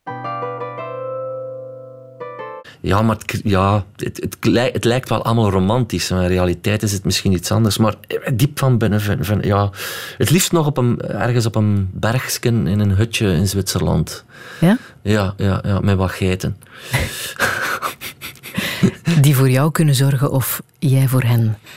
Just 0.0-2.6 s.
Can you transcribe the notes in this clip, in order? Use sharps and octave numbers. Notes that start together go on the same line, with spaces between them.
B2 B3 D4 G5 B5
D5 F5
B4
B4 D5
C5 E5
B4 D5
A4 C5